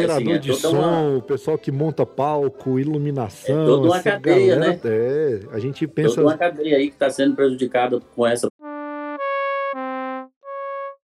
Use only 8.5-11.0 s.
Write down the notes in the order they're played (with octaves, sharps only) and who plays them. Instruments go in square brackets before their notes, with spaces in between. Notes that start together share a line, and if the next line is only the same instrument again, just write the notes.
[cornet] D4
C#5
C4
C#5